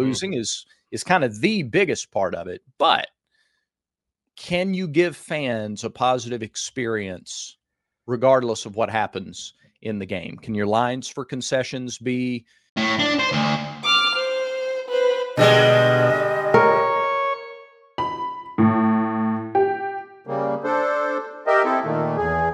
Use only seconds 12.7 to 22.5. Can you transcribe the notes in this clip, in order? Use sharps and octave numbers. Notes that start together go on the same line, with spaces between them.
A2
D4
C5
D2
D6 F6
C5
B4 C5
B2 D3 G3 G#3 D#5
A#4 C#5
B5
A2
G4
C#3 G3 A#3
D4 A4 C5
G4 A#4 D#5 E5
C4 E4 A4
A#2 D#3 A3 A#3
E2 G#4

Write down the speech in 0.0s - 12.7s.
losing is is kind of the biggest part of it. But can you give fans a positive experience regardless of what happens in the game? Can your lines for concessions be